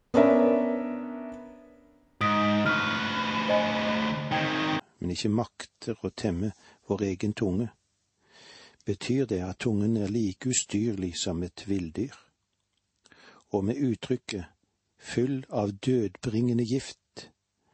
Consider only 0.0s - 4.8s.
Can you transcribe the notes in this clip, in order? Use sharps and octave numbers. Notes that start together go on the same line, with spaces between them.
B3 C#4 D4 A#4 E5
G#2 D#6 B6 D7
D2 B4 C#6 F6
C5 D#5 G#5
D#3 C4 G5 G#6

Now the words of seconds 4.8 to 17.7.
men ikke makter å temme vår egen tunge, betyr det at tungen er like ustyrlig som et villdyr og med uttrykket full av dødbringende gift